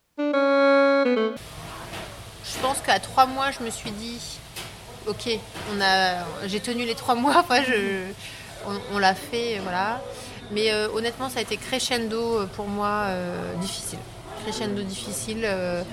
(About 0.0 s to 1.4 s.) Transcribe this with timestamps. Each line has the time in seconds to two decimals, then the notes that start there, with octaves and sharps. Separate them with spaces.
0.19 D4
0.33 C#4
1.05 B3
1.16 A3